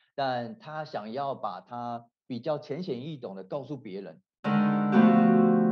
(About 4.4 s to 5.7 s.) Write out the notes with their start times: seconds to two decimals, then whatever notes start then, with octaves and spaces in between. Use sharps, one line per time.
4.44 D3 D#3 G#3
4.92 F3 A3 B3 F#4 G4